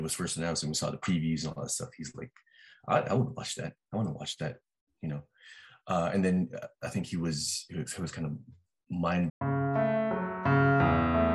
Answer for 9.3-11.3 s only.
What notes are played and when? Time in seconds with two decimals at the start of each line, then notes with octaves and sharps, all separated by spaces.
9.41 C#3
9.75 A3
10.11 F#3
10.45 C#3
10.80 E2
11.14 A3